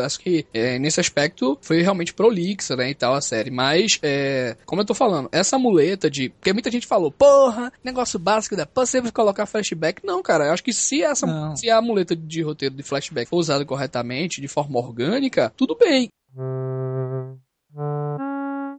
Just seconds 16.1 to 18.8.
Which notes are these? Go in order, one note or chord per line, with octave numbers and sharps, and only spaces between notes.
C3
D3
C#4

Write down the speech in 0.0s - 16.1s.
Acho que é, nesse aspecto foi realmente prolixa, né, e tal, a série. Mas, é, como eu tô falando, essa muleta de. Porque muita gente falou, porra, negócio básico da possível colocar flashback. Não, cara, eu acho que se essa Não. se a muleta de roteiro de flashback for usada corretamente, de forma orgânica, tudo bem.